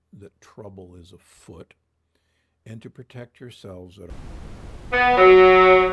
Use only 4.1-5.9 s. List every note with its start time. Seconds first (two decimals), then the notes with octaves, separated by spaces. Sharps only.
4.92 B3
5.17 F#3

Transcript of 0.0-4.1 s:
that trouble is afoot and to protect yourselves at